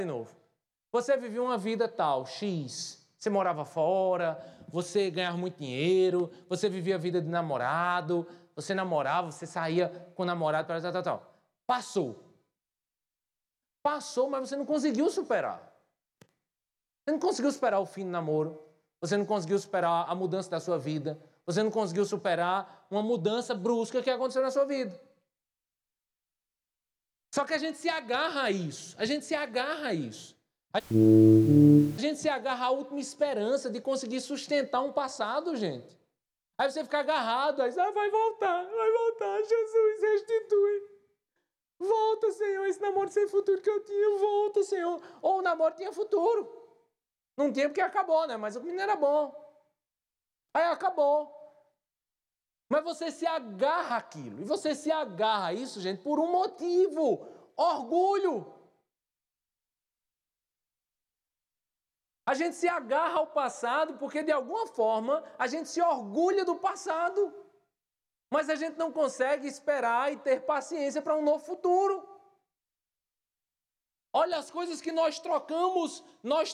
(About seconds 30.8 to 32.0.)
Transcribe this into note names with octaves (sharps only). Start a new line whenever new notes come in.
A2
D3